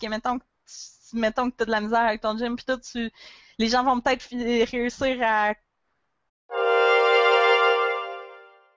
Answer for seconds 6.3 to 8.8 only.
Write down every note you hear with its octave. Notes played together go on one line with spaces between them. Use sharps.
G4 A#4 C5 D5 F5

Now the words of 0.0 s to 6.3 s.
que mettons que tu- mettons que tu as de la misère avec ton gym puis tout tu les gens vont peut-être réussir à-